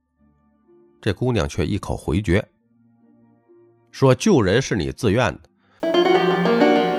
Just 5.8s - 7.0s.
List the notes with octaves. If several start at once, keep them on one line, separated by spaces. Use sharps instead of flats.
E4
F4
F#4
F3 G4
F3
A#3
D4 F#4
F3